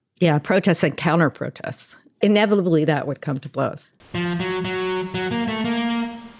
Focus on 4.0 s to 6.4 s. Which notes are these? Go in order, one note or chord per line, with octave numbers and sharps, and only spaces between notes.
F3
F#3
F#3
F#3
A#3
A3
A#3